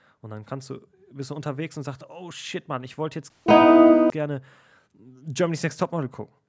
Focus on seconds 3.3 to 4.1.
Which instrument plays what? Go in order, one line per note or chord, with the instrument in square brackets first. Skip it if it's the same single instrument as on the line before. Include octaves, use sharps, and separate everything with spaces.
[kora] B3 D#4 [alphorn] E4